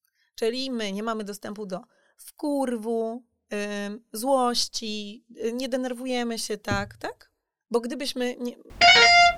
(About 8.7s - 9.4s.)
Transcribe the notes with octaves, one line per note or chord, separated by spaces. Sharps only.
F5
F#5
A#4
F5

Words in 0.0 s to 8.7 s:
Czyli my nie mamy dostępu do wkurwu, złości, y, nie denerwujemy się tak, tak? Bo gdybyśmy nie,